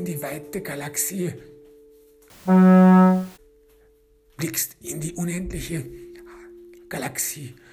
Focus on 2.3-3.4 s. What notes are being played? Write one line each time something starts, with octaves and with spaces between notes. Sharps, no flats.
F#3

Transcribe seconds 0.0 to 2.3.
die weite Galaxie